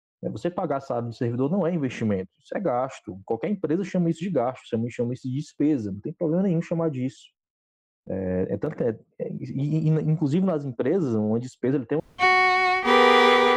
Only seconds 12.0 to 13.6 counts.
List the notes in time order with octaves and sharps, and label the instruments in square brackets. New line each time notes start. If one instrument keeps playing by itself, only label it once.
[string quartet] F#4
B3 G4 G#4 A#4 B4 F#5